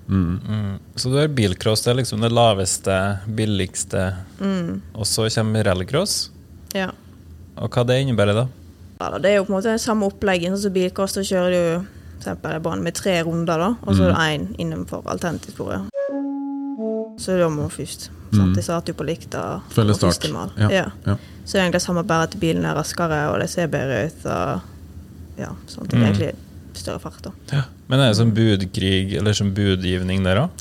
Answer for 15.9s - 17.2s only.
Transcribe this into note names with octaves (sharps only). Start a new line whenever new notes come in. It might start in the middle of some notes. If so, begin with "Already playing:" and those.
C#5
C#4
A3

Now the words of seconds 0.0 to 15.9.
Mm. Mm. Så du har bilcross, det er liksom det laveste, billigste, Mm. og så kommer rallycross. ja. Og hva det innebærer da? Ja, det er jo på en måte samme opplegget. Sånn som bilcross, så kjører du for eksempel en bane med tre runder, da, og så er det én innenfor alternativsporet.